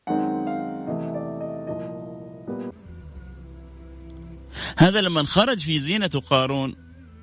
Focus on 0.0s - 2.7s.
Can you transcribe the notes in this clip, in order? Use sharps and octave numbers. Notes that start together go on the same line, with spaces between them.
F#2 D#3 G#3 C4 D#4 F#5
F5
E2 C3 E3 A3 D#5
D5
D#5
C2 A#2 F3 D#5
A#2 G3 B3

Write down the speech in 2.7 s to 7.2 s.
هذا لما خرج في زينة قارون.